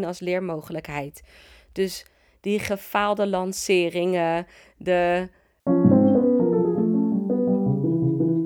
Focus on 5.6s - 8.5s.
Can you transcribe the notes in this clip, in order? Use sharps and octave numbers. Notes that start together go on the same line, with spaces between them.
F3 C#4 C#5
G#2
C4 C5
C#4
B3 B4
C#4
F3 A#4
F3 A4
G#4
F3 A3 A4
C#4
G3
B3
G3
C#3
E3
C#3
E3